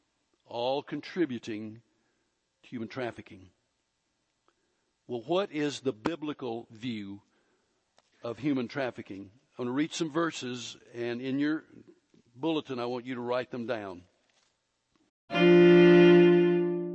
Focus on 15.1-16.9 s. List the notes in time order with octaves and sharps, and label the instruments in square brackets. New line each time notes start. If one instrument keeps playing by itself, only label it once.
[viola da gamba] F3 D4 F4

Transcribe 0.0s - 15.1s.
All contributing to human trafficking. Well, what is the biblical view of human trafficking? I'm going to read some verses and in your bulletin I want you to write them down.